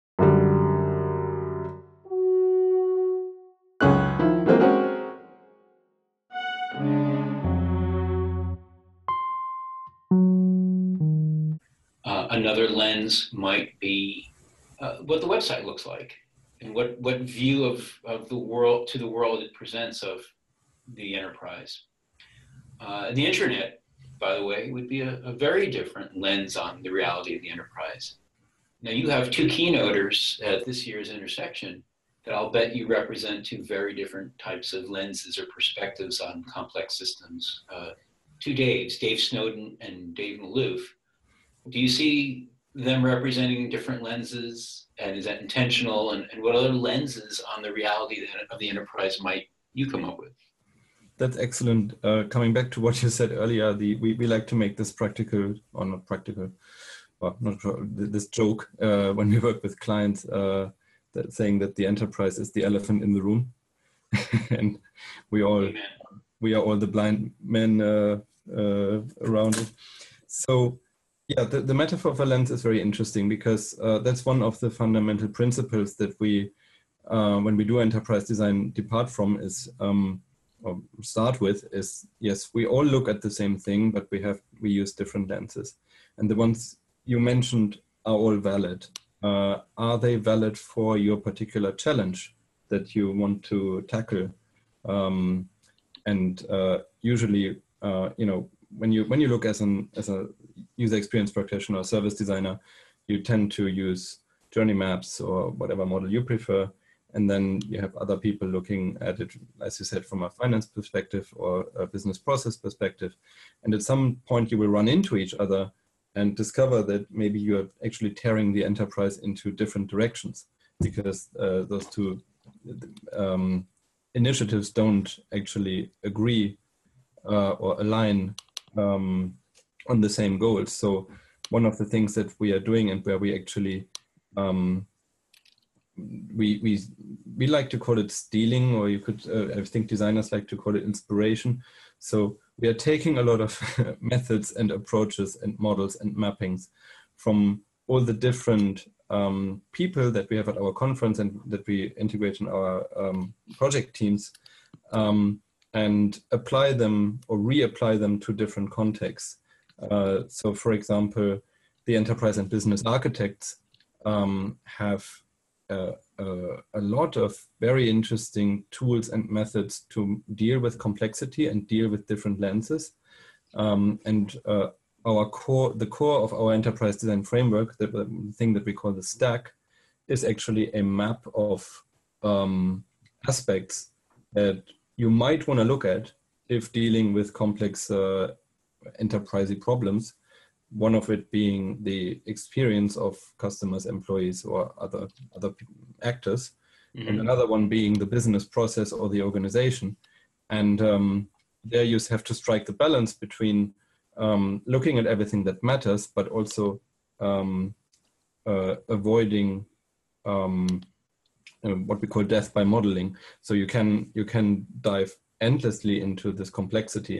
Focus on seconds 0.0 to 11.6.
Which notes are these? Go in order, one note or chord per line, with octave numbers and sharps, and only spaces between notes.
F#2 D3 G3
F#4
C#2 F#2 C#4 G#4 F#6
D#3 F3 E4
E3 F#3 G#3 A#3 C4 F4
G#3 C4 C#4 F#4 G#4 A#4
F#5
C#3 G#3 D4
F2 F#3
C6
F#3
D#3